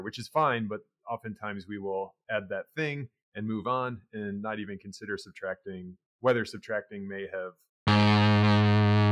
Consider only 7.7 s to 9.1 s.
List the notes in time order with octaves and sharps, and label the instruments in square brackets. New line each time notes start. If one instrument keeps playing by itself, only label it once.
[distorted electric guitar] G#2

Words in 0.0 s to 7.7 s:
Which is fine, but oftentimes we will add that thing and move on and not even consider subtracting whether subtracting may have